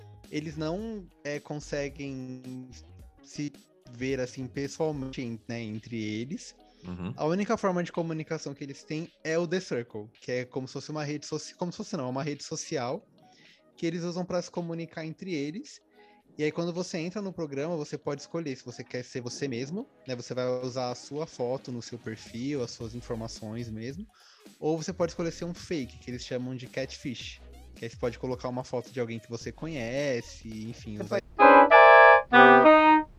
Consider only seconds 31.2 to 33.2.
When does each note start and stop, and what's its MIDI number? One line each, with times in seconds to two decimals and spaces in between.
31.40 31.62 61
31.40 31.62 62
31.40 31.62 64
31.40 31.62 68
31.40 31.62 71
31.40 31.62 72
31.71 32.16 70
31.71 32.16 72
31.71 32.16 74
31.71 32.16 76
31.71 32.16 80
32.33 32.60 48
32.33 32.60 59
32.33 32.60 67
32.64 32.96 63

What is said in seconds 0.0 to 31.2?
Eles não é, conseguem se ver, assim, pessoalmente, en- né, entre eles. Uhum. A única forma de comunicação que eles têm é o The Circle, que é como se fosse uma rede social, como se fosse não, é uma rede social que eles usam para se comunicar entre eles. E aí quando você entra no programa, você pode escolher se você quer ser você mesmo, né? Você vai usar a sua foto no seu perfil, as suas informações mesmo, ou você pode escolher ser um fake, que eles chamam de catfish. Que aí você pode colocar uma foto de alguém que você conhece, enfim, Você usar